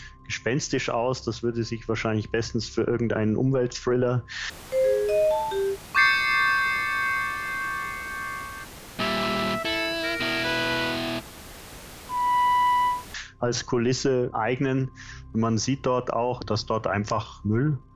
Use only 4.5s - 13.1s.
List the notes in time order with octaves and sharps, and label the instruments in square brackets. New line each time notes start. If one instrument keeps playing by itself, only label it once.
[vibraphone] C5
G#4
D#5
A5
G4
[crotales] C#6 D6 G6 A6 C7 C#7
[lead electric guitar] A#2 G3 [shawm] E5
[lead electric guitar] E4 [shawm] A4
[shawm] A#4
[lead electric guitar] B2 E4
[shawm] B4
[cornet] B5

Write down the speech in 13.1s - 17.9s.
als Kulisse eignen. Man sieht dort auch, dass dort einfach Müll